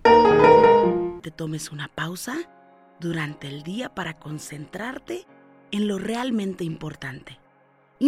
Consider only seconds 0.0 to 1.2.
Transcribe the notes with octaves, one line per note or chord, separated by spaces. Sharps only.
D#2 A#4
G#4
D#3
B4
A#4
G#3
A#4
F3